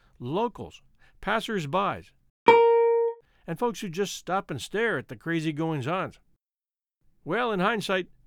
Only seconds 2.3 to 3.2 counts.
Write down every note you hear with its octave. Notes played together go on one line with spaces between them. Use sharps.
A#4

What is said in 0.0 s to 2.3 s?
locals, passers by,